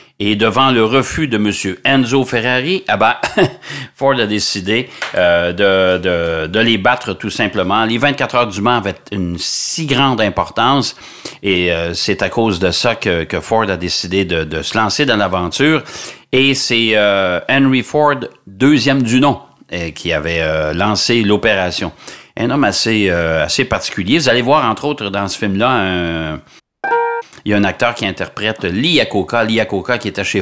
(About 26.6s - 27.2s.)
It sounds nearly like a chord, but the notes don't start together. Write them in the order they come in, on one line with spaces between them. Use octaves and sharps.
G5 A5 A#4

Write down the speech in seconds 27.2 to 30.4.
il y a un acteur qui interprète Lee Iacocca, Lee Iacocca qui était chez